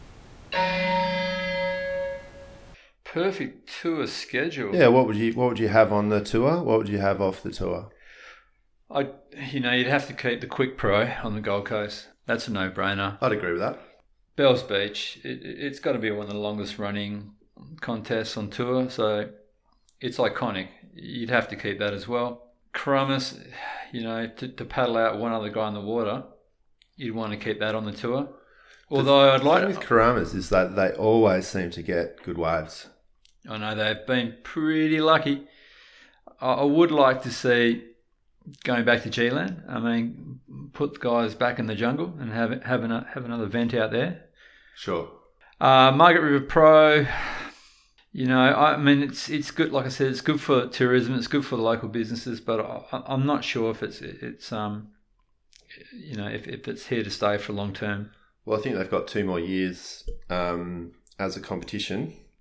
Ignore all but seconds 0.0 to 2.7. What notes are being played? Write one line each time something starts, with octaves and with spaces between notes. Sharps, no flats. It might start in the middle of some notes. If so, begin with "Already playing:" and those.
C#5 A#5